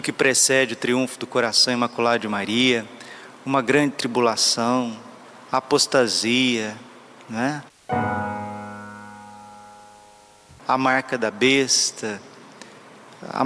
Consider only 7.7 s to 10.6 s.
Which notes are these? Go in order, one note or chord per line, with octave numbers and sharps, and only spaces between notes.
G#2 B3 F#5